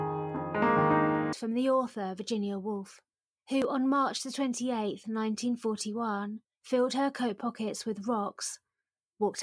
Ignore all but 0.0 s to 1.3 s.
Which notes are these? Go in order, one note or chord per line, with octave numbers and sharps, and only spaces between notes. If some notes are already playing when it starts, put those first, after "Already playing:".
Already playing: F2 D#3 G#4
F2
G#3
A#3
D#3
D#4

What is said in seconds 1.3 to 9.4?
from the author Virginia Woolf, who on March the 28th, 1941, filled her coat pockets with rocks, walked